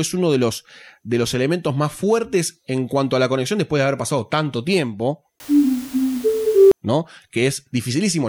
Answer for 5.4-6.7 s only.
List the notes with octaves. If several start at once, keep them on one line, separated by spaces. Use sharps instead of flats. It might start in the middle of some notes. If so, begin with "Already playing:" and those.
D4
C4
C4
A4
G4